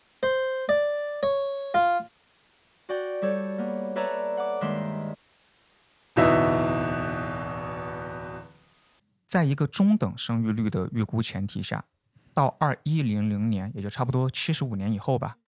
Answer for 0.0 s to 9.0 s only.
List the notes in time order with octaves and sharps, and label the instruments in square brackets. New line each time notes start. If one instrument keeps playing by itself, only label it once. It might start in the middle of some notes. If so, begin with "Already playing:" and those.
[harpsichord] C5
D5
C#5
F4
[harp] F#4 D5 G5
G3 A4 C#5
A#3 B3
A4 B4 C#5 D5 E5 A#5
F#5 D6
G2 D#3 G#3 A#3 E5 C6
[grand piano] D1 E2 B2 D#4 E5